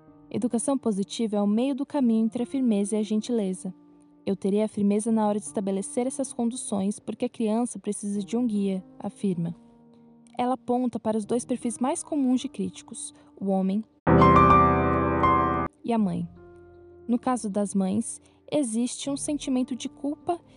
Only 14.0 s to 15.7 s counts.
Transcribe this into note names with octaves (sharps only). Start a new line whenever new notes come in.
E2 C3 G3
C6
D6
D6
C6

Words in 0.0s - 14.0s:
Educação positiva é o meio do caminho entre a firmeza e a gentileza. Eu terei a firmeza na hora de estabelecer essas conduções porque a criança precisa de um guia, afirma. Ela aponta para os dois perfis mais comuns de críticos, o homem